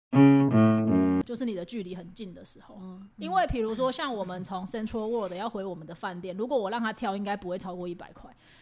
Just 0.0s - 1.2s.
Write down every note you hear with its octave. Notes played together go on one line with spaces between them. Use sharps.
C#3
A2
F#2